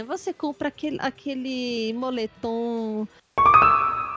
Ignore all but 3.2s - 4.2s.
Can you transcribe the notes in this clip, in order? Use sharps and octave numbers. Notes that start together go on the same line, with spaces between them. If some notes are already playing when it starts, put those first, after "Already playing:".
C#6
D6
D#6
E6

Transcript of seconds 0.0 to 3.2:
Você compra aquele, aquele moletom.